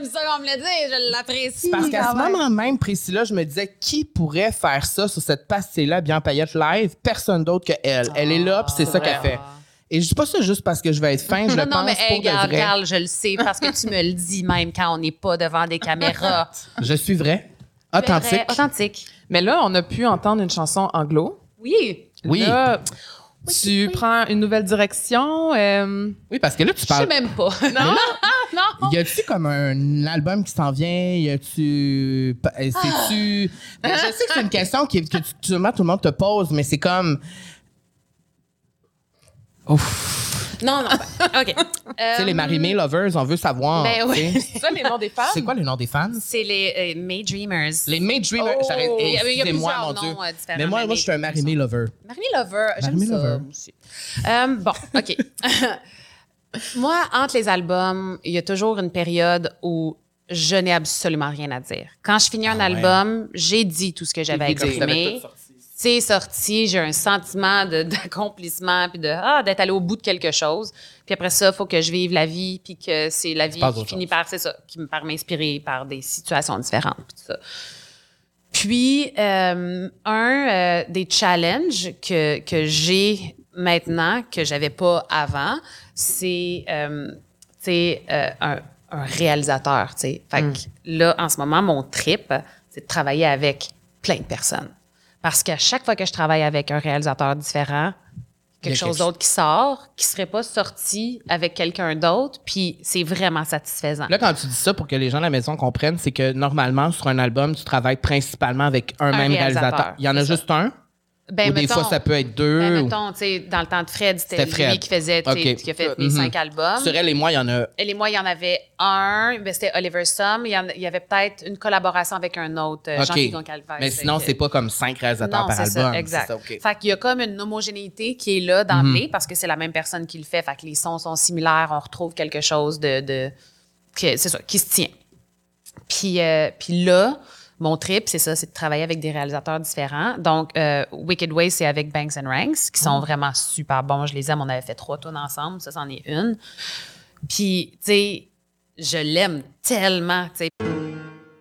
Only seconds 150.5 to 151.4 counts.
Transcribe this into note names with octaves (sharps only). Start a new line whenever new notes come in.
A2
E3
D#3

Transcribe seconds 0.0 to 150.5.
ça qu'on me le dise, je l'apprécie. Parce qu'à ce moment même précis-là, je me disais qui pourrait faire ça sur cette pastille-là, bien paillette live? Personne d'autre que elle. Elle est là, puis c'est ça qu'elle fait. Et je dis pas ça juste parce que je vais être fin, je le non, non, mais pense hey, pour de vrai. Carl, je le sais parce que tu me le dis même quand on n'est pas devant des caméras. Je suis vrai, authentique. Authentique. Mais là, on a pu entendre une chanson anglo. Oui. Oui. Là, tu oui. prends une nouvelle direction. euh, Oui, parce que là, tu Je sais parles. même pas. Non, non. Y a-tu comme un album qui s'en vient? Y a-tu. euh, C'est-tu? Ben, je sais que c'est une question qui, que tu- tout le monde te pose, mais c'est comme. Non, non. ben, OK. Tu sais, les Marimé Lovers, on veut savoir. Ben oui. C'est ça les noms des femmes? C'est quoi le nom des fans? C'est les euh, May Dreamers. Les May Dreamers. Oh. J'arrête- Il y a- il y a plusieurs mon Dieu. noms, euh, différents, mais moi, moi, je suis un les- Marimé Lover. Marimé Lover, j'aime ça Lover. aussi. Euh, bon, OK. moi, entre les albums, il y a toujours une période où je n'ai absolument rien à dire. Quand je finis un Ah ouais. album, j'ai dit tout ce que j'avais à exprimer. C'est sorti, j'ai un sentiment d'accomplissement puis de ah d'être allé au bout de quelque chose. Puis après ça, il faut que je vive la vie puis que c'est la vie qui finit chose. par c'est ça, qui me par m'inspirer par des situations différentes puis tout ça. Puis, euh, un euh, des challenges que, que j'ai maintenant, que j'avais pas avant, c'est euh, euh, un, un réalisateur. tu sais. Fait que là, en ce moment, mon trip, c'est de travailler avec plein de personnes. Parce qu'à chaque fois que je travaille avec un réalisateur différent, quelque chose d'autre qui sort, qui serait pas sorti avec quelqu'un d'autre, puis c'est vraiment satisfaisant. Là, quand tu dis ça pour que les gens à la maison comprennent, c'est que normalement, sur un album, tu travailles principalement avec un, même réalisateur. réalisateur, Il y en a ça. juste un? Ben, ou des fois, ça peut être deux? Ben, ou- mettons, sais, dans le temps de Fred, c'était lui qui faisait, tu sais, Ok. qui a fait mes Mhm. cinq albums. Sur elle et moi, il y en a. Elle et moi, il y en avait un, ben, c'était Oliver Sum. Il y, en- il y avait peut-être une collaboration avec un autre, euh, OK. Jean-Philippe Calvaire. Mais sinon, Fait c'est pas comme cinq réalisateurs par album. ça, exact. Ça. Fait qu'il y a comme une homogénéité qui est là d'emblée parce que c'est la même personne qui le fait. Fait que les sons sont similaires, on retrouve quelque chose de, de c'est ça, qui se tient. Puis, euh, puis là, mon trip, c'est ça, c'est de travailler avec des réalisateurs différents. Donc, euh, Wicked Way, c'est avec Banks and Ranks, qui sont vraiment super bons. Je les aime. On avait fait trois tours ensemble. Ça, c'en est une. Puis, tu sais, je l'aime tellement, tu sais.